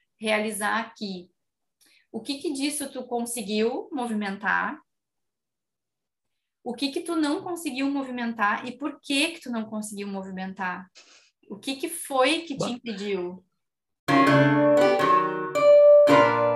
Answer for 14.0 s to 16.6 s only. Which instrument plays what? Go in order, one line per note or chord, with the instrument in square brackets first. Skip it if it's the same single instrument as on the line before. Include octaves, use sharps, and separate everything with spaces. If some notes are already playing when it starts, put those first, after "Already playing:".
[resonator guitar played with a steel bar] D#3 F#3 C#4 F4
C#3 A3 D4
B3 G4
D#3 F#3
D5
A#2 D4 F4 A#4 B4 A#5